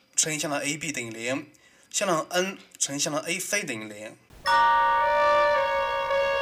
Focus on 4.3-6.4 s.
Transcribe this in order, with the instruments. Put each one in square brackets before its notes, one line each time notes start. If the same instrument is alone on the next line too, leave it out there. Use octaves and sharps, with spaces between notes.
[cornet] C#5 [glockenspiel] A#5 D6 F#6 A#6
[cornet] D5
C#5
C#5